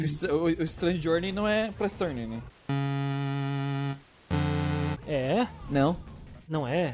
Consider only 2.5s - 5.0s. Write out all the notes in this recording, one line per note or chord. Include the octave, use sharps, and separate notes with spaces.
C#3
F2 D3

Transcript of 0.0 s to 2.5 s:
o Str- o, o Strange Journey não é Press Turn, né?